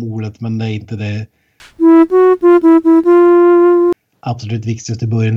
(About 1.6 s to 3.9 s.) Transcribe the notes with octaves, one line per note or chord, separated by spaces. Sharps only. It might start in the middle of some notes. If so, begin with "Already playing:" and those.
E4
F#4
F4
E4
E4
F4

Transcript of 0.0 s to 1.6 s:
mordet men det är inte det